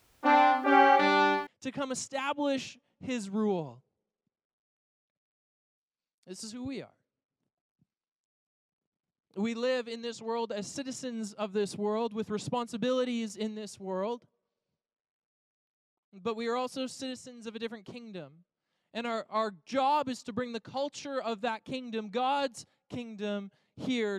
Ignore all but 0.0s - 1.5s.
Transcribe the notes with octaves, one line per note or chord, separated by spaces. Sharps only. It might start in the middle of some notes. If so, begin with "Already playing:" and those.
C4 D4
C#4 G4
G3 D4